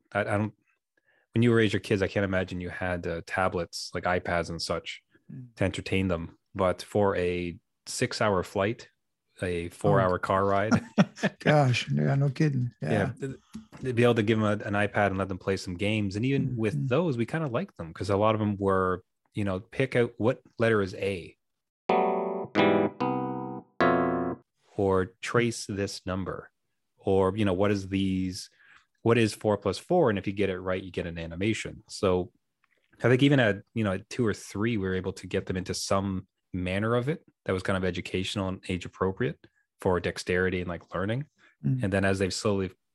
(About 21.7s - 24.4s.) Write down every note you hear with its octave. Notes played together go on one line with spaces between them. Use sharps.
F#3 G3 A3 B3
G#2 B2 E3 G3
C2 B3
F2 B2 F4 C#5 E5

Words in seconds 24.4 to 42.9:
or trace this number or, you know, what is these, what is four plus four? And if you get it right, you get an animation. So I think even at, you know, at two or three, we were able to get them into some manner of it that was kind of educational and age appropriate for dexterity and like learning. Mm-hmm. And then as they've slowly